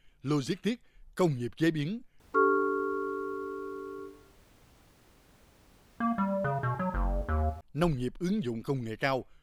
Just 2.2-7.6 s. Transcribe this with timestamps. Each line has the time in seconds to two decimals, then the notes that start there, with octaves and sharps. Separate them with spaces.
2.34 D4 G4 A4 C#6 F6
6.00 A#3
6.18 G3
6.44 C#3
6.63 B2
6.79 F#3
6.94 F#1
7.29 D#2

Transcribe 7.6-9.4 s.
nông nghiệp ứng dụng công nghệ cao,